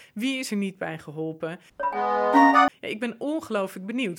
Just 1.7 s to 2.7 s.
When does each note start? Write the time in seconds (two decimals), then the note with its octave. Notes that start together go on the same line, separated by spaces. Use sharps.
1.80 C#5 B5
1.93 G#3 B3 G#5
2.34 C#4 F5 A#5 C#6
2.54 D5 F#5 G#5 D#6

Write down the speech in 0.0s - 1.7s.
Wie is er niet bij geholpen?